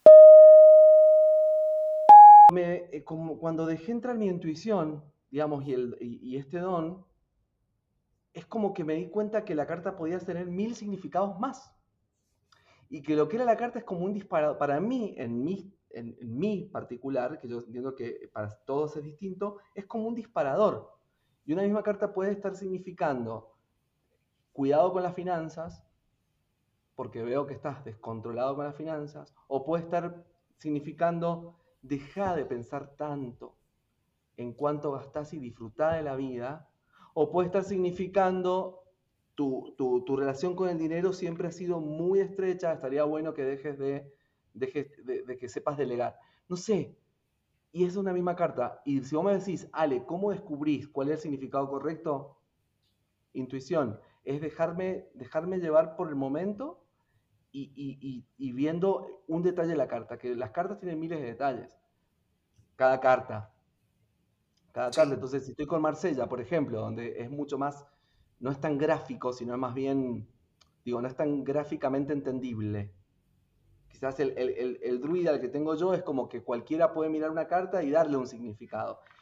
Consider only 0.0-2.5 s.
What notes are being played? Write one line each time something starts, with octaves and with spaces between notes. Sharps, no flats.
D#5
G#5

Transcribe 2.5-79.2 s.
me, eh, como, cuando dejé entrar mi intuición, digamos, y, el, y este don, es como que me di cuenta que la carta podía tener mil significados más y que lo que era la carta es como un disparador. Para mí, en mi, en, mi particular, que yo entiendo que para todos es distinto, es como un disparador. Y una misma carta puede estar significando cuidado con las finanzas, porque veo que estás descontrolado con las finanzas, o puede estar significando deja de pensar tanto en cuánto gastás y disfrutar de la vida, o puede estar significando tu, relación con el dinero siempre ha sido muy estrecha, estaría bueno que dejes de, de, que sepas delegar. No sé, y es una misma carta. Y si vos me decís, Ale, ¿cómo descubrís cuál es el significado correcto? Intuición, es dejarme, dejarme llevar por el momento y, viendo un detalle de la carta, que las cartas tienen miles de detalles. Cada carta. Cada carta. Entonces, si estoy con Marsella, por ejemplo, donde es mucho más no es tan gráfico, sino más bien, digo, no es tan gráficamente entendible. Quizás el, el, druida el que tengo yo es como que cualquiera puede mirar una carta y darle un significado.